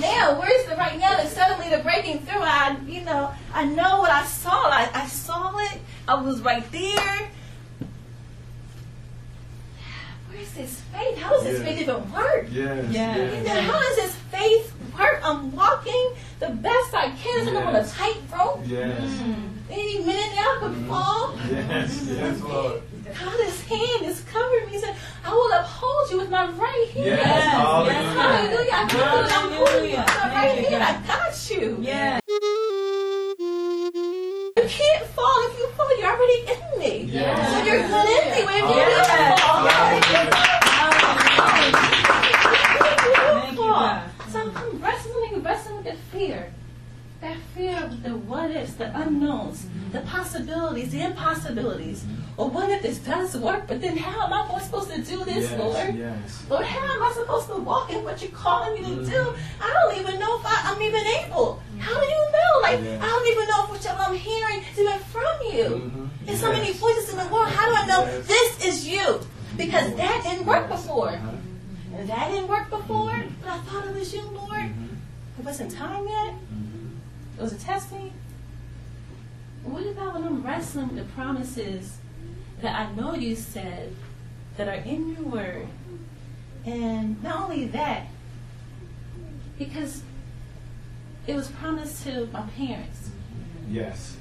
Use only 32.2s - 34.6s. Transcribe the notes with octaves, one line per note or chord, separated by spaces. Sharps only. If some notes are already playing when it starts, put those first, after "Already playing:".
G#4
G#4
A4
G4
F4
F4
F#4
G4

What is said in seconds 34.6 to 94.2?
You can't fall. If you fall, you're already in me. Yes. So you're good in me. When you Yes. do fall, Thank you, God. So I'm wrestling, wrestling with the fear. That fear of the what ifs, the unknowns, the possibilities, the impossibilities. Or what if this does work, but then how am I supposed to do this, Yes. Lord? Yes. Lord, how am I supposed to walk in what you're calling me to Mm-hmm. do? I don't even know if I, I'm even able. How do you know? Like, Yeah. I don't even know if what I'm hearing is even from you. Mhm. There's so many voices in the world. How do I know Yes. this is you? Because that didn't work before. And that didn't work before, but I thought it was you, Lord. Mhm. It wasn't time yet. Mhm. It was a testing. What about when I'm wrestling with the promises that I know you said that are in your word? And not only that, because it was promised to my parents. Yes.